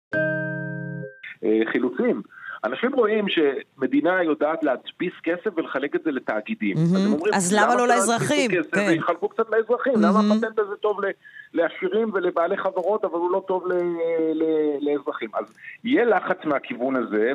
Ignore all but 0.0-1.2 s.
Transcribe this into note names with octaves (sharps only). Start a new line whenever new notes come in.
C#3 F3 D#4 G6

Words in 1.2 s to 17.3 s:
אה, חילוצים. אנשים רואים שמדינה יודעת להדפיס כסף ולחלק את זה לתאגידים. Mm-hmm. אז, אומרים, אז למה לא לאזרחים? כן. ויחלקו קצת לאזרחים. Mm-hmm. למה הפטנט הזה טוב לעשירים ולבעלי חברות, אבל הוא לא טוב לאזרחים? אז יהיה לחץ מהכיוון הזה,